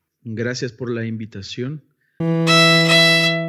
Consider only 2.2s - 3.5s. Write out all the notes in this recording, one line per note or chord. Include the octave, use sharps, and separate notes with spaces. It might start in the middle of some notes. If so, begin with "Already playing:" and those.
Already playing: E3
E5
E5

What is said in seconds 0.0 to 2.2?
Gracias por la invitación